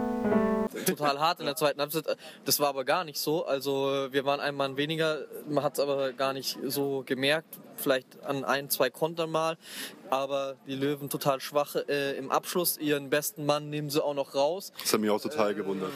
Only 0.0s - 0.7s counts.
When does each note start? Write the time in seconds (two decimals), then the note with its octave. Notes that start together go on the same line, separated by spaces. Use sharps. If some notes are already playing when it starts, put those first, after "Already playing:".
Already playing: A3 B3
0.24 G#3
0.31 G3 A3